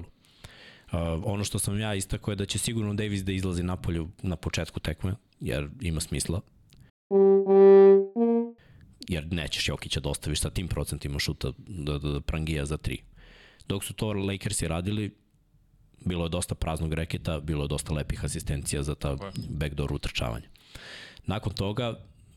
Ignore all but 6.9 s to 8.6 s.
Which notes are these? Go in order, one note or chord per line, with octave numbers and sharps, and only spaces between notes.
G3
G3
A#3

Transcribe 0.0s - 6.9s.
Uh, ono što sam ja istakao je da će sigurno Davis da izlazi napolju na početku tekme, jer ima smisla,